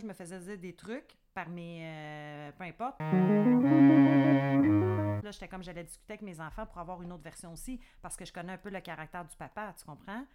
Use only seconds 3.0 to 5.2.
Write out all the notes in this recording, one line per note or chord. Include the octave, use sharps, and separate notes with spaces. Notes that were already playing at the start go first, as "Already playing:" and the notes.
Already playing: D#3
F#3
G#3
B3
C#3 C#4
D#4
C#4
D#4
C#4
D#4
C#4
D#4
C#4
C#4
G#2 D#4
F#4
D#4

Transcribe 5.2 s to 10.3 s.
Là, j'étais comme j'allais discuter avec mes enfants pour avoir une autre version aussi, parce que je connais un peu le caractère du papa, tu comprends?